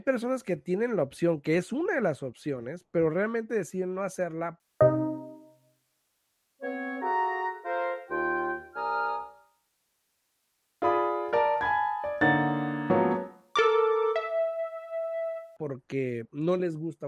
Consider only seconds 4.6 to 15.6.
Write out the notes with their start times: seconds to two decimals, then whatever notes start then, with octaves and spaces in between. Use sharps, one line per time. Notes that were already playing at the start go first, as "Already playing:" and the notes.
4.81 C3 D#4
6.62 B3 C4 C#5
7.02 F4 F#4 G#4 A4 F#5 A#5
7.64 F4 A4 A#4 C5
8.09 D#2 F4 G5
8.75 C2 D5 G#5 A#5 D#6 F6
10.82 F4 G#4 D5 B5 D#6
11.33 A#4 D5 A5
11.61 G#5 A5 B5 G#6
12.04 D5
12.21 D3 A#3 D#4 C#5 F#5 A6
12.90 F3 F#3 G#3 A#3 B3 C#4
13.55 A4 A#4 D6
14.16 E5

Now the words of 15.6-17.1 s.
porque no les gusta